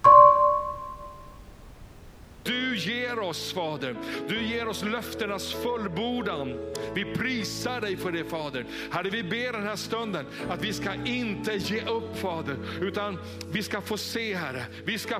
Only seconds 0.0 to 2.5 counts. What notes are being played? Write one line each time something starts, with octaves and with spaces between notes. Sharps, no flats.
D5 C6 C#6